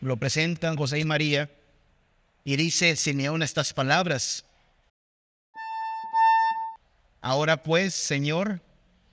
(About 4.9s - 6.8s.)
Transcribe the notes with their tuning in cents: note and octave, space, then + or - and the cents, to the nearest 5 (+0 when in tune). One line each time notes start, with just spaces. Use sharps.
A5 +20
A5 +35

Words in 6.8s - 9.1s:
ahora pues, Señor,